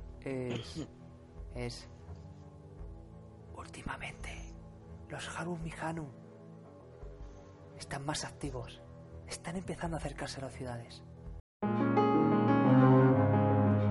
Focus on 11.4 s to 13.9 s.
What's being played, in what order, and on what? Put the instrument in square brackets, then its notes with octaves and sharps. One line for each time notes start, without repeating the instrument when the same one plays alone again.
[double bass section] A#2 [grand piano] G#3
[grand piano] C#4
G#4
[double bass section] A#2 [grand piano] D#3
[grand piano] G#3
C#4
[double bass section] C3 [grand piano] G#3
[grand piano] C4
C#3
[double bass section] G#2 [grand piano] C#3
[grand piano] G#3
C4
G#3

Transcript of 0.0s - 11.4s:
es. es. Últimamente, los Haru Mihanu están más activos. Están empezando a acercarse a las ciudades.